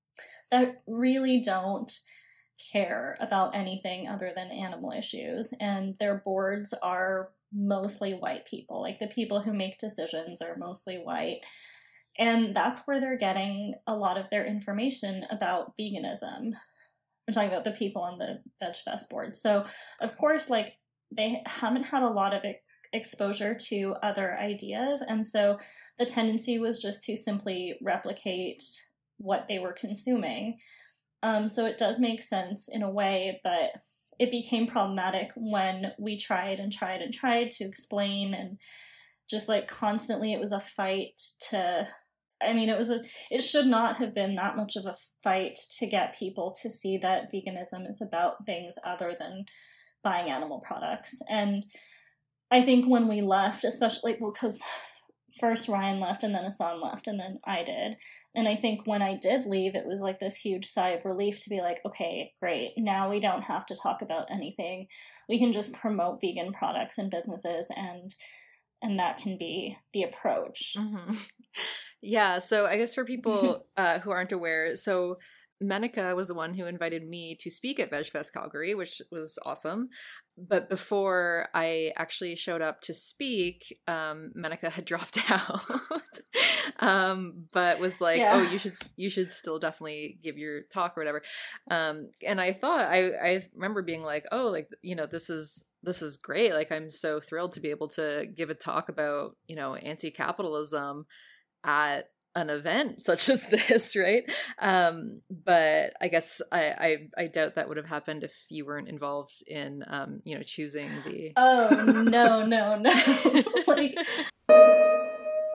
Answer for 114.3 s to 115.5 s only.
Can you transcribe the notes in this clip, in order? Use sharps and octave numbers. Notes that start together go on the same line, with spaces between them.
D#5